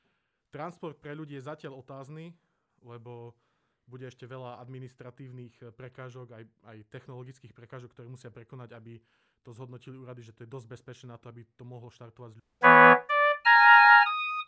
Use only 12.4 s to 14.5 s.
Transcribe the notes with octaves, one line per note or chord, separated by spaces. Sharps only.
E3 B3 B4 C#5
D5
G#5 A#5 F6
D#6